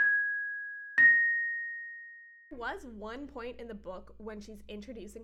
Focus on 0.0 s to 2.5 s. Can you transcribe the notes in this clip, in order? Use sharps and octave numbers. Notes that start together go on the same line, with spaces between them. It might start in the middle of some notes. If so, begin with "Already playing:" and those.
Already playing: G#6
A#6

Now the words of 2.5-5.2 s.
was one point in the book when she's introducing